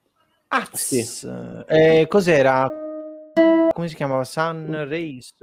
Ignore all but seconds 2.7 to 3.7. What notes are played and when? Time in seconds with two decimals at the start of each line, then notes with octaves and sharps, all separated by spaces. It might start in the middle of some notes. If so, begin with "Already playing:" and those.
Already playing: D#4
3.37 E4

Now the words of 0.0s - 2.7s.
Ah, Sì. Eh, cos'era?